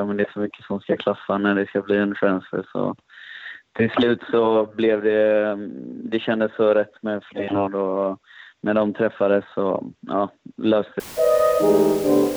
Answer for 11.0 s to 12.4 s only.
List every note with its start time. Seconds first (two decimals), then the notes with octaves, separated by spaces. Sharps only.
11.18 B4 C5 D5 D#5
11.60 E3 G#3 A3 D#4 G4 G#4
12.04 A2 D3 B3 D4 G4 C5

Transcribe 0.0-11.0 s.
men det är så mycket som ska klaffa när det ska bli en transfer. Så till slut så blev det, det kändes så rätt med Feyenoord och när de träffades så ja, löste,